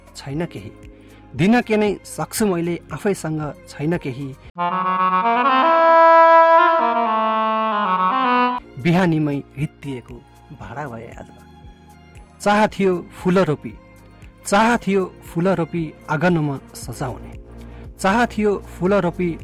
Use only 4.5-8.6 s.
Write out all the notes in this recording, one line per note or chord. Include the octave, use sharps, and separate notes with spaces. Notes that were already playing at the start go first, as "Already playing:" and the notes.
F3
F#3
F#3
F#3
F#3
A#3
B3
C#4
C4
E4
F4
E4
A#3
A#3
A3
G#3
F#3
F#3
C4
B3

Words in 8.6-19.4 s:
बिहानीमै हित्तिएको भाडा भए आज। चाह थियो फुल रोपी चाह थियो फुल रोपी आँगनमा सजाउने। चाह थियो फुल रोपी